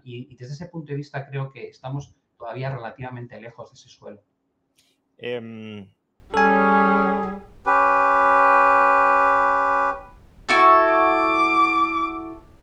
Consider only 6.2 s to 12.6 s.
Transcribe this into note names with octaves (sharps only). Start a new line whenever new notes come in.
G3 C#4 G#4 A4 G#5
C#4 G4 B4
E4 F#4 A4
D6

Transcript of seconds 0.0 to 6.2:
Y, desde ese punto de vista creo que estamos todavía relativamente lejos de ese suelo. Em,